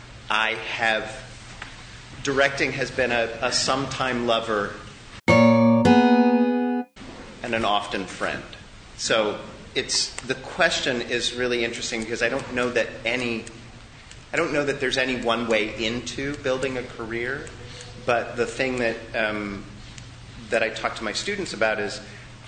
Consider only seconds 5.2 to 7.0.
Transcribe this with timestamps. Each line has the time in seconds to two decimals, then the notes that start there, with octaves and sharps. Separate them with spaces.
5.28 A#2 A#3 C#5 D5
5.85 B3 G#4